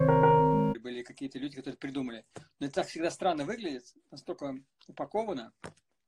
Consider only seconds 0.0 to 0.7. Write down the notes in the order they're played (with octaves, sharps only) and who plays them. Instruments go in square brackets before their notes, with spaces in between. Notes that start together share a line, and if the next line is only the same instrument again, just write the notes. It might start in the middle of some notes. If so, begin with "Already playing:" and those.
Already playing: [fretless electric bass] C3 D#3 [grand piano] C5 C#5
[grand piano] A#4
[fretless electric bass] C4 [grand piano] A#4
[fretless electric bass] G#3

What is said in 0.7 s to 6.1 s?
и были какие-то люди, которые придумали. Но это так всегда странно выглядит, настолько упаковано.